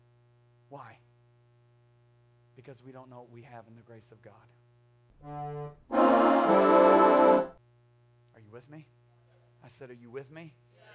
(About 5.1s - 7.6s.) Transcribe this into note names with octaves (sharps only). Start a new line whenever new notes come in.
D3
A#3 C4 C#4 D#4 F4
F3 G3 C4 D4 E4 A4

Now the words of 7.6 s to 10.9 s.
Are you with me? I said, Are you with me?